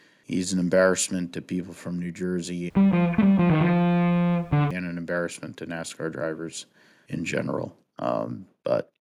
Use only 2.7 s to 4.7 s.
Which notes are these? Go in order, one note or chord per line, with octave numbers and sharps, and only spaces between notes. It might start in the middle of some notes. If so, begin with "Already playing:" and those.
G3
F3
A3
G3
F3
D#3
F3
D3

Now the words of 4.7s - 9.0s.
and an embarrassment to NASCAR drivers in general. Um, but